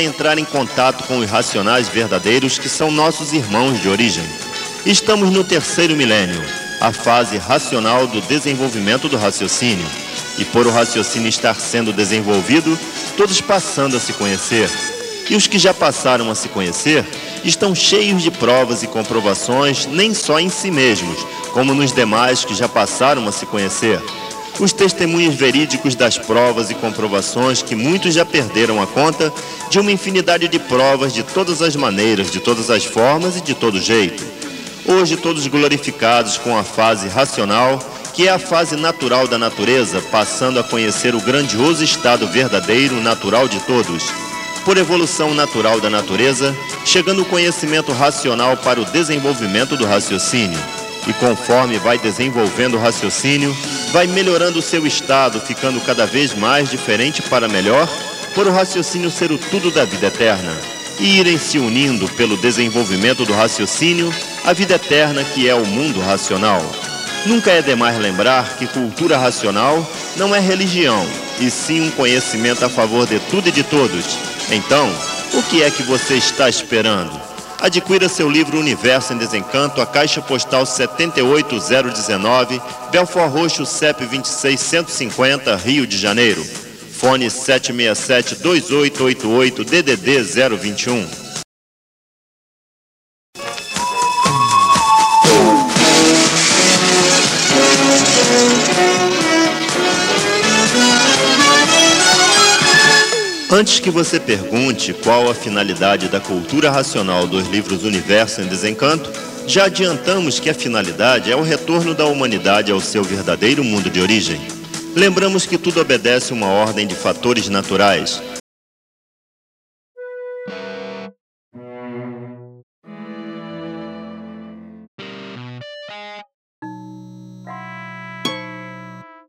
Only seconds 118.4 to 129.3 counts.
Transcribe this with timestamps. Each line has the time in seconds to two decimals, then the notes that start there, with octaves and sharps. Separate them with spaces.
119.97 B4
120.48 G3 A#4 E5
121.55 B2
122.86 E3 G#3 A3 D5
123.54 F2 A3
124.99 G3 A#4
125.35 B2
125.61 D5
125.89 D#5 G#5
126.62 B2 F#3 D#4
127.47 E4 F5 F#5 C6
128.25 D#4 C5 C#6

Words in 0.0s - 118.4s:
entrar em contato com os racionais verdadeiros que são nossos irmãos de origem. Estamos no terceiro milênio, a fase racional do desenvolvimento do raciocínio. E por o raciocínio estar sendo desenvolvido, todos passando a se conhecer. E os que já passaram a se conhecer estão cheios de provas e comprovações, nem só em si mesmos, como nos demais que já passaram a se conhecer. Os testemunhos verídicos das provas e comprovações que muitos já perderam a conta de uma infinidade de provas de todas as maneiras, de todas as formas e de todo jeito. Hoje, todos glorificados com a fase racional, que é a fase natural da natureza, passando a conhecer o grandioso estado verdadeiro, natural de todos por evolução natural da natureza, chegando o conhecimento racional para o desenvolvimento do raciocínio. E conforme vai desenvolvendo o raciocínio, vai melhorando o seu estado, ficando cada vez mais diferente para melhor, por o raciocínio ser o tudo da vida eterna. E irem se unindo pelo desenvolvimento do raciocínio, a vida eterna que é o mundo racional. Nunca é demais lembrar que cultura racional não é religião, e sim um conhecimento a favor de tudo e de todos então, o que é que você está esperando? Adquira seu livro Universo em Desencanto, a Caixa Postal 78019, Belfort Roxo, CEP 26150, Rio de Janeiro. Fone 767-2888, DDD 021. Antes que você pergunte qual a finalidade da cultura racional dos livros Universo em Desencanto, já adiantamos que a finalidade é o retorno da humanidade ao seu verdadeiro mundo de origem. Lembramos que tudo obedece uma ordem de fatores naturais,